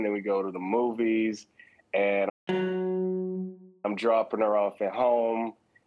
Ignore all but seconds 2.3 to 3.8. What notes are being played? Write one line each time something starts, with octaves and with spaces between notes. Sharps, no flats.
F#3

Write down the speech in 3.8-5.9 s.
I'm dropping her off at home